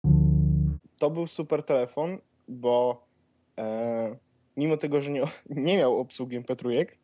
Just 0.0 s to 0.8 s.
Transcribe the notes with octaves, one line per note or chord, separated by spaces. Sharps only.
D2 D3 F3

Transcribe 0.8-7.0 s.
to był super telefon, bo e, mimo tego, że nie, nie miał obsługi MP3,